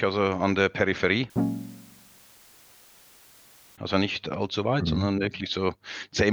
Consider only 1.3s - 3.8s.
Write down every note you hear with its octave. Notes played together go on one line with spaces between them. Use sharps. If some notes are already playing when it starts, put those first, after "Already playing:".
A#2 F#3 G#3 A#3 C#4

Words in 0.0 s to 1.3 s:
also an der Peripherie,